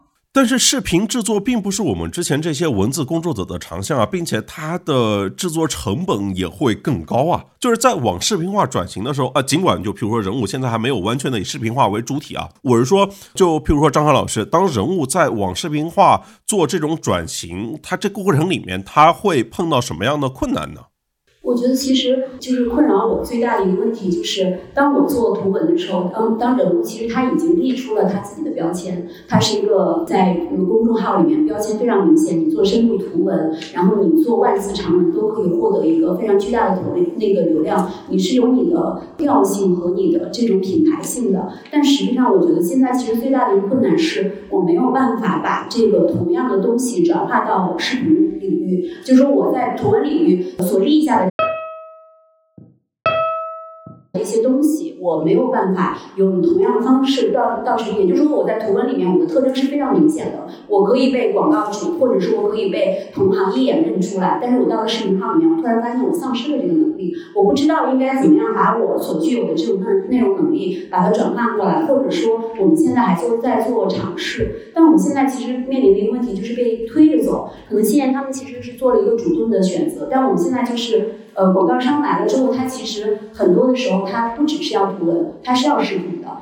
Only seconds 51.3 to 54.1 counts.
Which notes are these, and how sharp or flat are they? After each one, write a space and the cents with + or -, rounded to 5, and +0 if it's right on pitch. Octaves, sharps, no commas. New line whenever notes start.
E5 -45
E5 -25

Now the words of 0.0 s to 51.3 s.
但是视频制作并不是我们之前这些文字工作者的长项啊，并且它的制作成本也会更高啊。就是在往视频化转型的时候啊，尽管就譬如说人物现在还没有完全的以视频化为主体啊，我是说，就譬如说张涵老师，当人物在往视频化做这种转型，他这个过程里面他会碰到什么样的困难呢？我觉得其实就是困扰我最大的一个问题，就是当我做图文的时候，当当人物其实他已经立出了他自己的标签，他是一个在公众号里面标签非常明显。你做深度图文，然后你做万字长文都可以获得一个非常巨大的投那个流量，你是有你的调性和你的这种品牌性的。但实际上，我觉得现在其实最大的一个困难是我没有办法把这个同样的东西转化到视频领域，就是说我在图文领域所立下的。